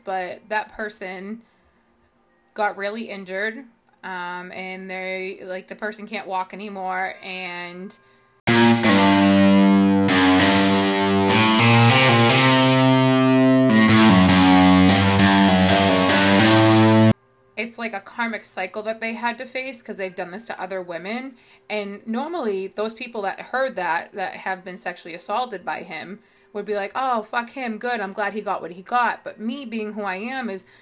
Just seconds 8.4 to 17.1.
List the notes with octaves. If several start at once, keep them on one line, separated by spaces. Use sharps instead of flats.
A#2
A2
G2
F#2
G2
A2
A#2
C3
A#2
C3
A2
A2
F#2
F#2
G2
G2
F#2
G2
F#2
G2
A2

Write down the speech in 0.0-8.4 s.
But that person got really injured, um, and they like the person can't walk anymore, and